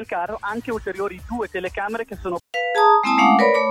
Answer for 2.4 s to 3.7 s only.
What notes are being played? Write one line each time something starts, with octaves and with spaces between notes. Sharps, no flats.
B4 F5
G#4 A5 A#5 D#6
G#3 A#3 C4 E4 A5 D#6
G#3 A3 C#4 F5 F#5 D6
A#4 B4 C#5 D5 B5
A3 C#5 B5 D6